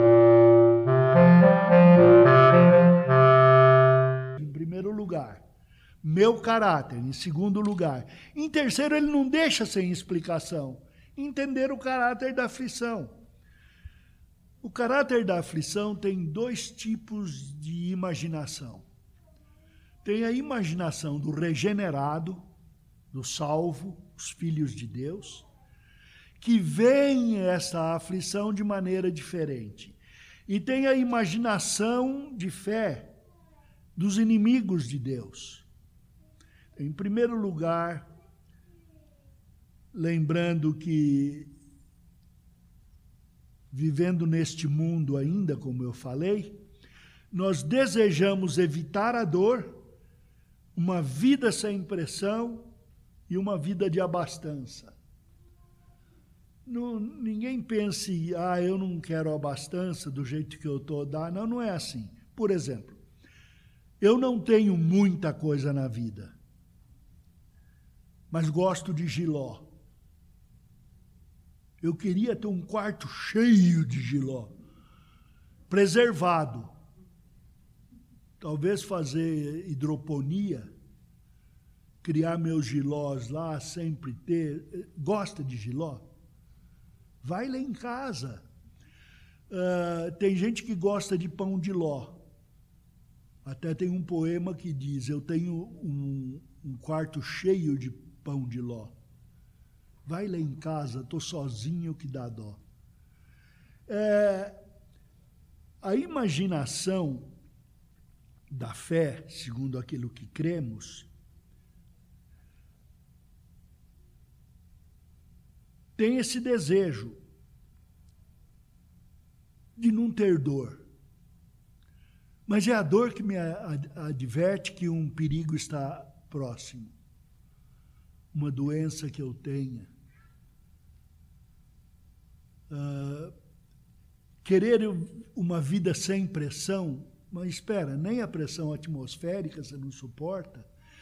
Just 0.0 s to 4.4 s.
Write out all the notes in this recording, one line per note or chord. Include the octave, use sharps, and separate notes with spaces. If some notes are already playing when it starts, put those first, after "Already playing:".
Already playing: A#2
C3
F3
G3
F3
A#2
C3
F3
F3
C3